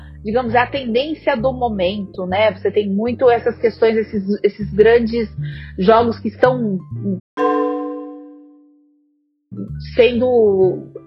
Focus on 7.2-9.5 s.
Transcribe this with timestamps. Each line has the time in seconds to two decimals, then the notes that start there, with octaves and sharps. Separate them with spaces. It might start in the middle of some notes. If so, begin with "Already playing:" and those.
7.37 D4 A4 B4 F#5 C6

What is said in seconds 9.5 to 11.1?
sendo.